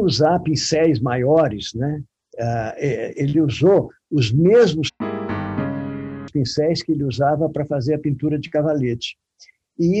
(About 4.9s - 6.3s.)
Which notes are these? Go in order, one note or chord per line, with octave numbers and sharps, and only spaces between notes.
G#2 G3 A#3 E4 G#4
G1 G2 D#3 G3
C#3 G#3 C#4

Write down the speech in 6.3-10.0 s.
pincéis que ele usava para fazer a pintura de cavalete. E